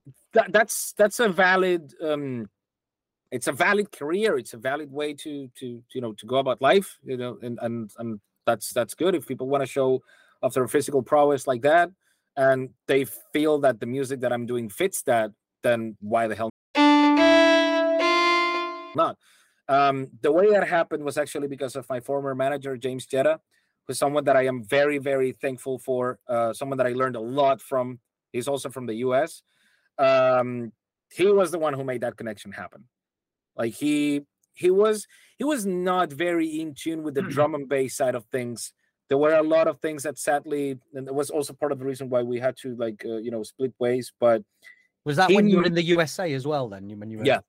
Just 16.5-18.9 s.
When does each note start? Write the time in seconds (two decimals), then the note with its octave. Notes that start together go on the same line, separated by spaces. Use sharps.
16.75 D4
17.17 E4
17.99 F4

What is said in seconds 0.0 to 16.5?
that that's that's a valid um it's a valid career it's a valid way to to you know to go about life you know and and and that's that's good. If people want to show off their physical prowess like that and they feel that the music that i'm doing fits that then why the hell